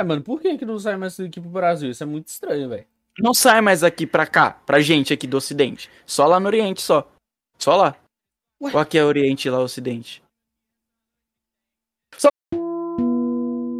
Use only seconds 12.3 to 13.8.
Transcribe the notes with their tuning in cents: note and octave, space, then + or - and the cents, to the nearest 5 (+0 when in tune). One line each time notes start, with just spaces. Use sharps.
E4 +45
B3 -35